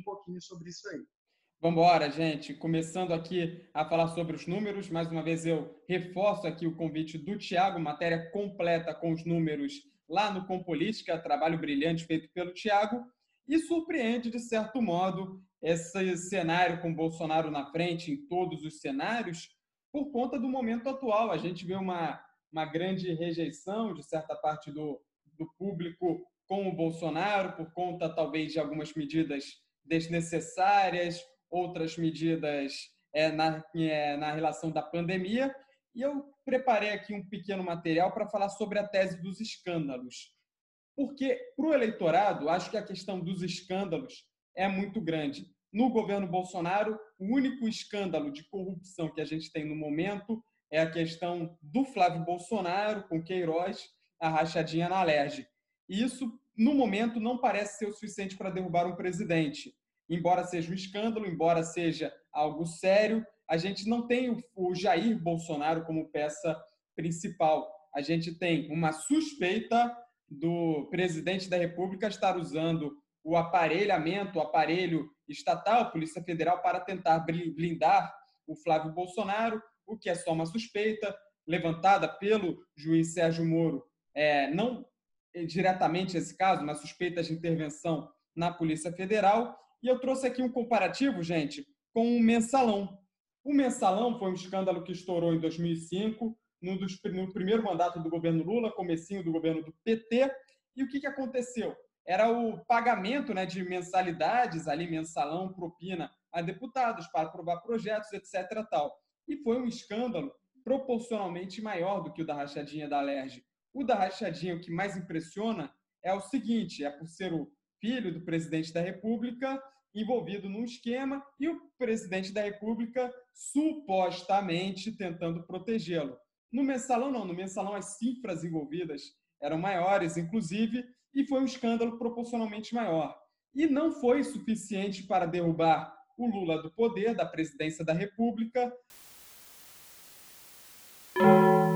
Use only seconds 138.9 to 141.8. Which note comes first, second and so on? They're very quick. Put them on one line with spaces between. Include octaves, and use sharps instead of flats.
F#4 G#3 E3